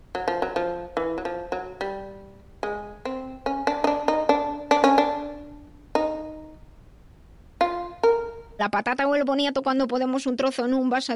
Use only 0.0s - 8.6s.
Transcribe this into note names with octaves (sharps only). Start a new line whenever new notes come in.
F#3
F3
F#3
F3
E3
F#3
F3
F#3
G3
G#3
C4
C#4
D4
D#4
D4
D#4
D4
D4
C#4
D4
D#4
F4
A#4